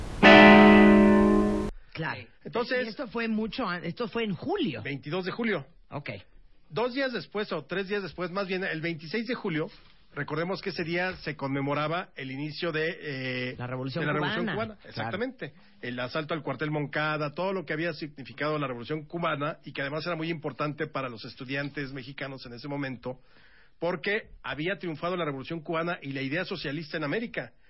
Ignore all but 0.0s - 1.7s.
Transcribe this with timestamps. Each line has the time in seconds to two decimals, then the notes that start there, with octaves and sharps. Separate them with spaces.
0.23 G#3 D#4 F#4 D5 E5